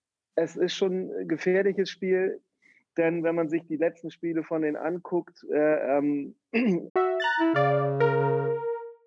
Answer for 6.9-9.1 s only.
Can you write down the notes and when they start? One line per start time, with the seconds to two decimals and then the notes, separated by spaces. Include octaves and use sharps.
6.96 F#4 E5
7.20 A#5 F#6 A6
7.40 E4
7.55 C#3 D5 F5
8.00 A#4